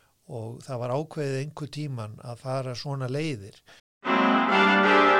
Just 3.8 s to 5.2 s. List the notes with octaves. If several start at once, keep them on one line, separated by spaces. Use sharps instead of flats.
F#3 G#3 A#3 C4 E4
G3 A#3 D4 F5 F#5 A5
D4 G4 G#4 A#4 C5 E5